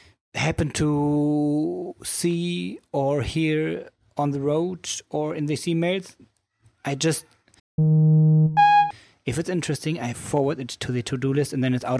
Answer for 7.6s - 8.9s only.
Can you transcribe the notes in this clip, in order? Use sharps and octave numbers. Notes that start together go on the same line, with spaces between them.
D#3
G#5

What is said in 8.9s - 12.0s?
if it's interesting, I forward it to the to do list and then it's out